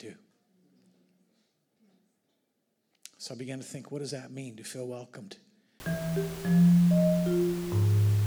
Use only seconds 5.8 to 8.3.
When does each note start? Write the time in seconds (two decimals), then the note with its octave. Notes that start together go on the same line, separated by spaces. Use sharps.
5.86 E3
6.16 G4
6.45 F3
6.91 D#5
7.26 F4
7.72 G#2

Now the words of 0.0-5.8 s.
do. So I began to think, what does that mean to feel welcomed?